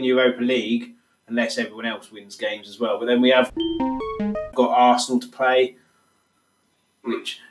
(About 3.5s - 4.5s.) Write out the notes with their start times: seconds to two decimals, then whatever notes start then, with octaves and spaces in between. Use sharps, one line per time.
3.57 E4 F4 G7
3.80 C4 A#5
4.00 A4 C#6
4.20 G#3
4.35 D#5